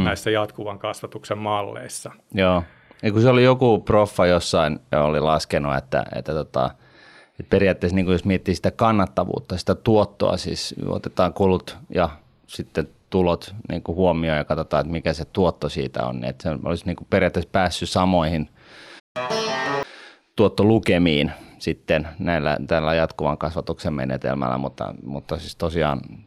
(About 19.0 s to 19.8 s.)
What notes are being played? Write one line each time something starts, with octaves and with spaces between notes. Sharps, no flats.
B2
A3
C3
C#3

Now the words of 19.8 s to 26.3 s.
tuottolukemiin sitten näillä, tällä jatkuvan kasvatuksen menetelmällä, mutta, mutta siis tosiaan